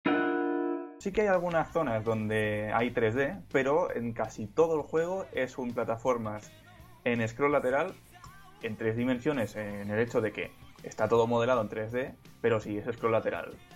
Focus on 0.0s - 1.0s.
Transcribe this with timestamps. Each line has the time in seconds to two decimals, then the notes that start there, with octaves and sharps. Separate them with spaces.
0.06 D4 E4 F4 A#4 D#5 F#5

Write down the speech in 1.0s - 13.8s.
Sí que hay algunas zonas donde hay 3D, pero en casi todo el juego es un plataformas en scroll lateral en tres dimensiones, en el hecho de que está todo modelado en 3D, pero sí, es scroll.